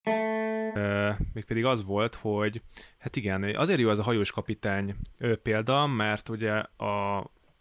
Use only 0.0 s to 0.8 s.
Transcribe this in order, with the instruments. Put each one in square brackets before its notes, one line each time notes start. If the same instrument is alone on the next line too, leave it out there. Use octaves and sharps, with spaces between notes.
[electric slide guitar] A3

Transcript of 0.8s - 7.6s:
mégpedig az volt, hogy hát igen, azért jó ez a hajós kapitány példa, mert ugye a,